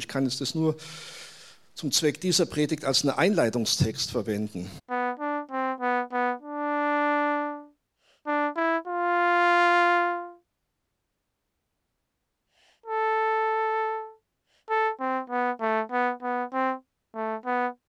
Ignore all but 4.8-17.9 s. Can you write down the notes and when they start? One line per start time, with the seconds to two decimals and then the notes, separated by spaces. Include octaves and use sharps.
4.90 B3
5.20 D4
5.51 C4
5.81 B3
6.12 B3
6.42 D4
8.27 D4
8.56 E4
8.87 F4
12.86 A4
14.70 A4
15.00 C4
15.30 B3
15.60 A3
15.92 B3
16.22 B3
16.53 C4
17.14 A3
17.45 B3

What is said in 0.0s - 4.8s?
Ich kann jetzt das nur zum Zweck dieser Predigt als einen Einleitungstext verwenden.